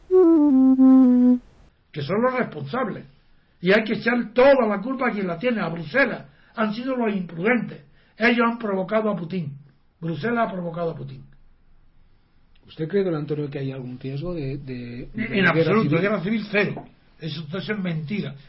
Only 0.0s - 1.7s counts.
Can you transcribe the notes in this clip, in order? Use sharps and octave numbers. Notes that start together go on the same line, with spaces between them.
F#4
E4
D4
C4
C4
B3